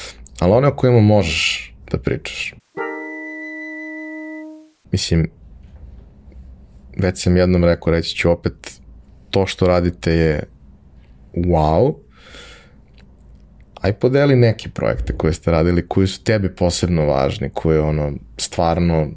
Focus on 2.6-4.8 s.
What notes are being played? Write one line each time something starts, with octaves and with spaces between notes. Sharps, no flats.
D#4 G4 A4 A#4 B6